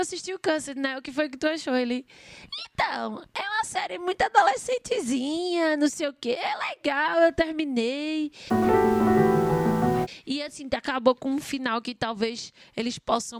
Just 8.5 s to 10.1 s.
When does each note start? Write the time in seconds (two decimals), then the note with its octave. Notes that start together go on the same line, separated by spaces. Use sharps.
8.51 A2 F#4
8.62 F#4
8.67 A2 A4
8.73 G4
8.84 A2
9.00 A2
9.07 F#4
9.16 E3 G4
9.33 E3
9.49 E3
9.66 A2
9.82 B2 F#4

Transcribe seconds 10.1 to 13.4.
E assim, acabou com um final que talvez eles possam